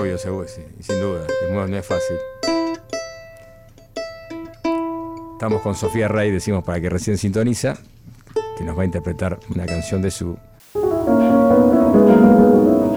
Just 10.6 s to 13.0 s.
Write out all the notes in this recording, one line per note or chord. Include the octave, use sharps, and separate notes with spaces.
G#4
F#4
E4
D#4
A#3 C#4
A#3 C#4
B3 D#4
C#4 E4
D#4
C#4
G#3 B3
F#3 A#3
G#3 B3
G#3 B3
D#4 F#4
C#4 E4
D#4